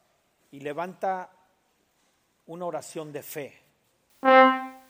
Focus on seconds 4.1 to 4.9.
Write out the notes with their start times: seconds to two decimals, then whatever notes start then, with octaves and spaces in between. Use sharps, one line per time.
4.24 C4